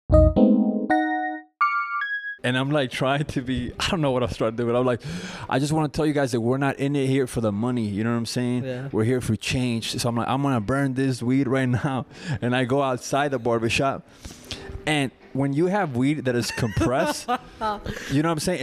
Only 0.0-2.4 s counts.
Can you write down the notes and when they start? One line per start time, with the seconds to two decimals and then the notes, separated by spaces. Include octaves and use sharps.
0.10 A#1 E2 D#4 D#5
0.36 G#3 A3 B3 C4 D#4
0.90 D#4 F#5 A#6
1.61 D6 F6 C#7
2.01 G#6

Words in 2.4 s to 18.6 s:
And I'm like trying to be, I don't know what I was trying to do, but I'm like, I just want to tell you guys that we're not in it here for the money. You know what I'm saying? Yeah. We're here for change. So I'm like, I'm gonna burn this weed right now, and I go outside the barbershop, and when you have weed that is compressed, you know what I'm saying?